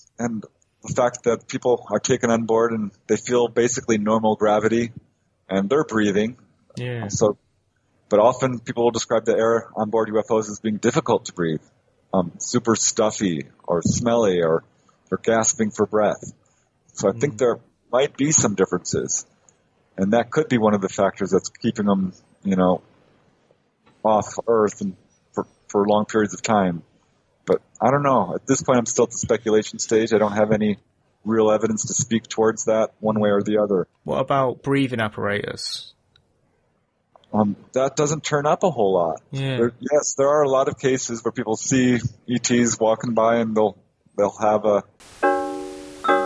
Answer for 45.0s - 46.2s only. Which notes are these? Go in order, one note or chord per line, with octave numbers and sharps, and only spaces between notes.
D4 F#4 A#4 C#5
E6
D4 F#4 A#4 C#5 D#6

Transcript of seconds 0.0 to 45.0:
And the fact that people are taken on board and they feel basically normal gravity and they're breathing. Yeah. So, but often people will describe the air on board UFOs as being difficult to breathe, um, super stuffy or smelly or, or gasping for breath. So I think there might be some differences. And that could be one of the factors that's keeping them, you know, off Earth and for, for long periods of time. But I don't know. At this point, I'm still at the speculation stage. I don't have any real evidence to speak towards that one way or the other. What about breathing apparatus? Um, that doesn't turn up a whole lot. Yeah. There, yes, there are a lot of cases where people see ETs walking by and they'll they'll have a